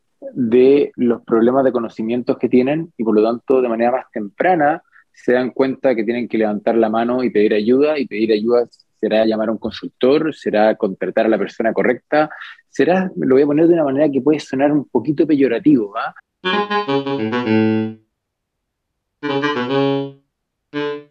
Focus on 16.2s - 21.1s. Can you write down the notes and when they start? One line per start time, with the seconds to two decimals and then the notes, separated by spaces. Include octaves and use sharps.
16.45 F#3
16.52 G#3
16.70 G#3
16.88 C#3
17.06 C#3
17.18 A2
17.32 B2
17.45 A2
19.23 D3
19.29 C#3
19.42 D3
19.55 B2
19.68 C#3
20.74 D3